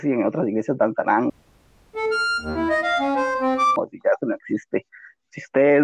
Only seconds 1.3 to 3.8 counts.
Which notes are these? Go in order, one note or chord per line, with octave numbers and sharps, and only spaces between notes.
A4
F6
D#2
E4
D#5
F5
C#4
C5
C4
D6